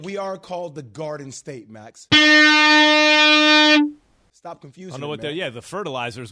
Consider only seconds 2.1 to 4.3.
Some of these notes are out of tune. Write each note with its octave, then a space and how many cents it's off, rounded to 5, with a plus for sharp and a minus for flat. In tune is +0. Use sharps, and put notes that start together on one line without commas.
D#4 -45